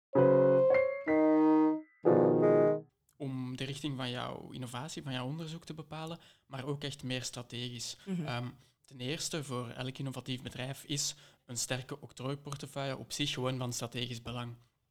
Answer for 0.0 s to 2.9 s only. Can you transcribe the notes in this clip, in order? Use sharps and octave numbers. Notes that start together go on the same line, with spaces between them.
C#3 F#3 B4 C5
C#5 C7
D#3 D#4 B6
G2 B2 D#3 F3 G#4
G#3